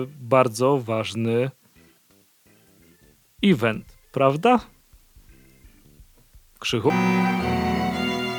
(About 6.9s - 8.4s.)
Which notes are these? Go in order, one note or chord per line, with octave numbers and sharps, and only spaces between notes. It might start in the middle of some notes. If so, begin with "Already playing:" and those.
Already playing: A#2 F#3 B3 G5
E2 B2 F#3 A3 F#5
B2 G#3 B3 F5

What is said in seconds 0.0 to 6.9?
bardzo ważny event, prawda? Krzychu?